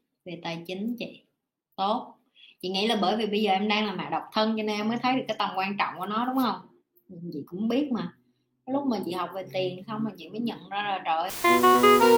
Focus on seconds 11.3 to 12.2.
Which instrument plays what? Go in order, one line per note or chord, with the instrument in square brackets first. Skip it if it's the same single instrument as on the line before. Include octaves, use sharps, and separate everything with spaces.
[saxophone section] F4
B2
F#4
B2
G#4
B2 A#4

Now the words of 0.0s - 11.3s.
về tài chính chị. Tốt. Chị nghĩ là bởi vì bây giờ em đang là mẹ độc thân cho nên em mới thấy được cái tầm quan trọng của nó đúng không? Chị cũng biết mà. Lúc mà chị học về tiền xong mà chị mới nhận ra là trời ơi